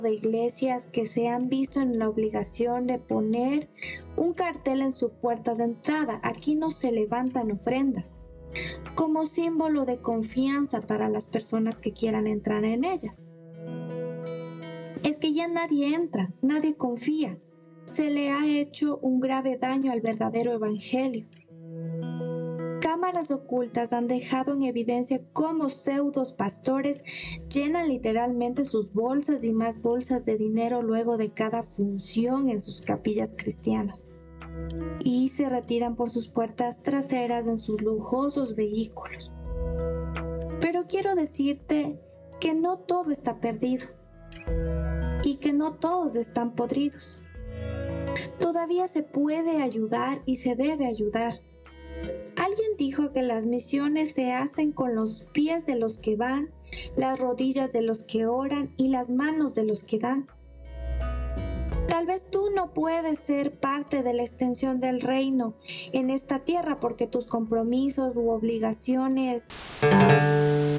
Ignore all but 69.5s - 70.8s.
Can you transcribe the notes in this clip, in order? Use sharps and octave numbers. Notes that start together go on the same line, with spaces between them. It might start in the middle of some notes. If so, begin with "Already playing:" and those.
D3
G2
C#3
D3